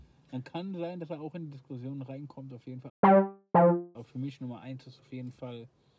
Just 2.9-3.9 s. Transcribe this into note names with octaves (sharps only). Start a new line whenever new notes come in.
G3
F3